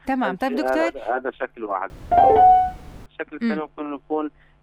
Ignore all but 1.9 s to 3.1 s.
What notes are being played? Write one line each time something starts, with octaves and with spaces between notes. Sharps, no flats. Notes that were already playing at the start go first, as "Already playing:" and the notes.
F5
G5
C5
A4
F#5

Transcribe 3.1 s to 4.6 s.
الشكل الثاني ممكن يكون